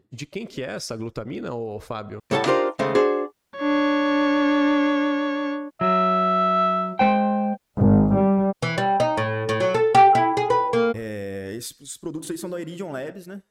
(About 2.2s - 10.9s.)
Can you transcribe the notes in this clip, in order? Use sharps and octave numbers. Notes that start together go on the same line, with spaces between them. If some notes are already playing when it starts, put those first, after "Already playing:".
A2 G3 A4 C#5 F#5 A5
D4 D#4 F4 G4 A#4 C5
D#2 C#3 G#3 A3 C5
D4 F#4 G#4 C5
D4 C#5
F#3 E5
G#3 C5 G5
G#1
G3
E3
G3
D#4
A2
A2
F#3
A4
G4
E4
G#4
B4
A#3